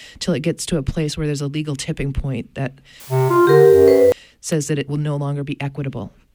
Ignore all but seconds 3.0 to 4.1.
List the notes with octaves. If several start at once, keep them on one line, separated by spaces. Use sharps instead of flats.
C3
F4
D3 G4 A#4
F#2
B4 C5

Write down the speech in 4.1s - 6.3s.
says that it will no longer be equitable